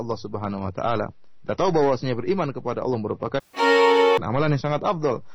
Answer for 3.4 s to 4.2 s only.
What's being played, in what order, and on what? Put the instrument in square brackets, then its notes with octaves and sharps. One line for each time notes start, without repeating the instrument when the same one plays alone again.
[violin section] C#4 F#4 A4 A#4